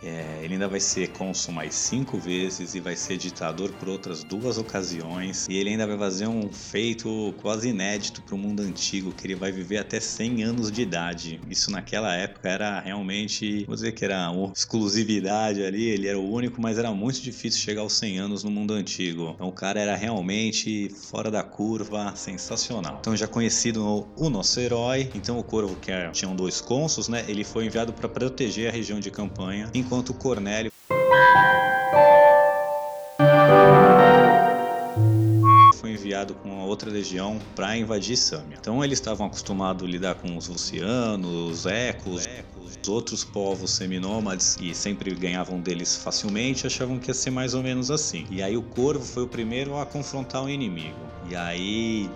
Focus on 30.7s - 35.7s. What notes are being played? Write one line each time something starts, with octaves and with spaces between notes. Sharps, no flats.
C5
B5 G6 G#6 A#6
C5 G5
D5 A5
D3 D4 G5
B2 G3 F#4
F#3 F4 A4
A#4 F5 G5 A#5
A2
C#6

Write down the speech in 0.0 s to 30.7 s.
É, ele ainda vai ser cônsul mais cinco vezes e vai ser ditador por outras duas ocasiões. E ele ainda vai fazer um feito quase inédito para o mundo antigo, que ele vai viver até 100 anos de idade. Isso naquela época era realmente, vou dizer que era uma exclusividade ali, ele era o único, mas era muito difícil chegar aos 100 anos no mundo antigo. Então o cara era realmente fora da curva, sensacional. Então já conhecido o nosso herói, então o Corvo, que é, tinham dois cônsuls, né? Ele foi enviado para proteger a região de campanha, enquanto o Cornélio